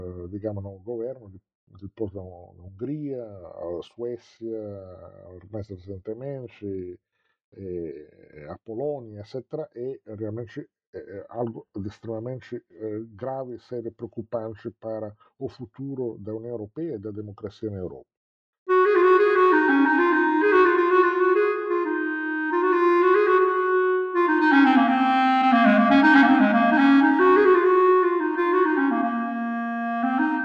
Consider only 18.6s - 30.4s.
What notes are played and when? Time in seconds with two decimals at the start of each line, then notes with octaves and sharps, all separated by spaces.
18.69 F#4
18.85 G#4
18.95 F4
19.03 F#4
19.19 G#4
19.36 F#4
19.52 D#4
19.69 C#4
19.85 D#4
19.98 F4
20.12 D#4
20.42 G#4
20.52 F#4
20.65 F4
20.77 F4
20.90 F#4
21.03 F4
21.19 F#4
21.35 G#4
21.69 F4
21.85 D#4
22.52 F4
22.62 F#4
22.72 F4
23.02 F#4
23.15 G#4
23.27 F#4
23.40 F#4
24.14 F4
24.28 D#4
24.40 D#4
24.52 C#4
24.65 C4
24.76 A#3
24.88 C4
25.43 C4
25.52 A#3
25.65 G#3
25.78 A#3
25.90 C#4
26.03 D#4
26.15 C#4
26.23 A#3
26.28 C4
26.40 G#3
26.53 A#3
26.71 D#4
26.78 C#4
27.02 D#4
27.19 F#4
27.36 G#4
27.45 F#4
27.54 F4
27.64 F#4
28.03 F4
28.20 D#4
28.36 F4
28.52 F#4
28.65 D#4
28.77 C#4
28.91 A#3
29.03 A#3
30.03 C4
30.19 D#4